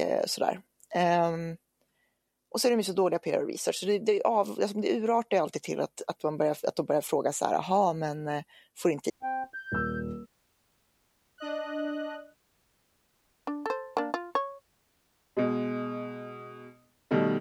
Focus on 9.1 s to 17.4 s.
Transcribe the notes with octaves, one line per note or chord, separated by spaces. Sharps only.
C4 G5
G6
D#1 E6
D4 D#5 F#6
D4
A4 C5
A#3 D4
F4
C#5
B2 G#3
B2 D#3 G3 A3